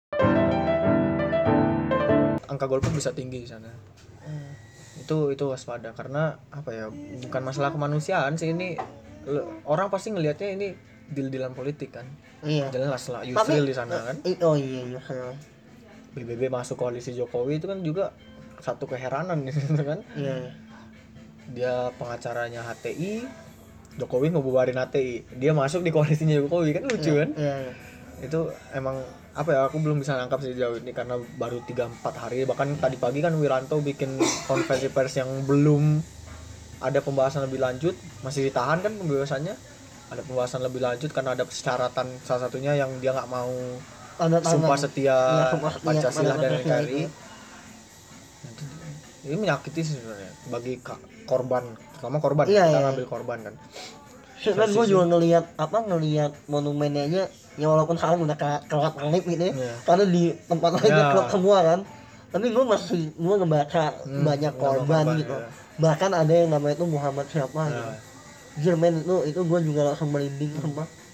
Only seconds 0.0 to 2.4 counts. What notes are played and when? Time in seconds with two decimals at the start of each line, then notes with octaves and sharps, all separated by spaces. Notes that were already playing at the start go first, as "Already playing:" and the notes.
0.13 D5
0.19 E2 D3 G3 C5
0.35 E5
0.51 G5
0.67 E5
0.83 E2 D3 G3
1.19 D5
1.32 E5
1.45 E2 D3 A3 D4 G5
1.91 C5
2.00 D5
2.08 E2 D3 A3 D4 E5